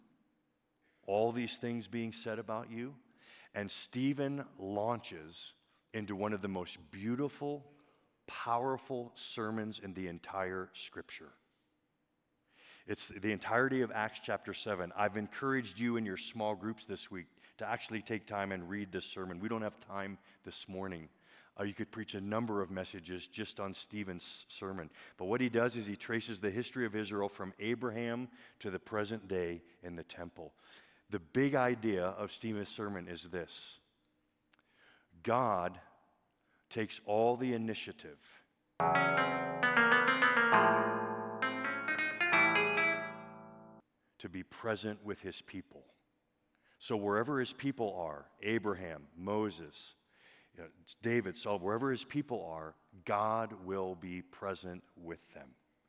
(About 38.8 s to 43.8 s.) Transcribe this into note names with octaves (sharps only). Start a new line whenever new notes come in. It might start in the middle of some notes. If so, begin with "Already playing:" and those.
Already playing: E2 C#3 F#3
C#4
C4
B3
A#3
B3
C4
B3
A#3
A2 F3 G#3
C4
C#4
D#4
D#4
F4
A2 E3 G3 E4
G#4
E4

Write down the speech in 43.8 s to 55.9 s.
to be present with his people. So wherever his people are, Abraham, Moses, you know, David, Saul, wherever his people are, God will be present with them.